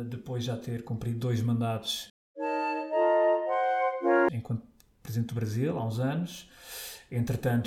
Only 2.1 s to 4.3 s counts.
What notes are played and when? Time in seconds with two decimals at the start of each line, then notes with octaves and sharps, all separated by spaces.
2.35 D#4 A#4 C#5 A5
2.91 F4 A4 D#5 A#5
3.45 C5 F#5 C6
4.00 C#4 F4 A#4 C#5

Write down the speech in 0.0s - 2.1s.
depois já ter cumprido dois mandatos